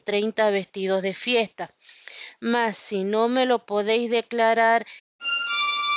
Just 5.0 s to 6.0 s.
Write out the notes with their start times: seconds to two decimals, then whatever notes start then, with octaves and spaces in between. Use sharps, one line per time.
5.23 F6
5.52 D6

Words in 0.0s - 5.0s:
treinta vestidos de fiesta. Mas si no me lo podéis declarar,